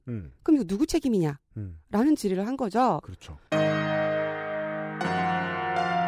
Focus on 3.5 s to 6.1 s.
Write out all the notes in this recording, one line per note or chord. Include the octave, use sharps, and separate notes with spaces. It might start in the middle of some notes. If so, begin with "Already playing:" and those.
G#2 D#3 D#5
F#2 F3 F#5
F5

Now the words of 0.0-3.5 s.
음. 그럼 이거 누구 책임이냐? 음. 라는 질의를 한 거죠. 그렇죠.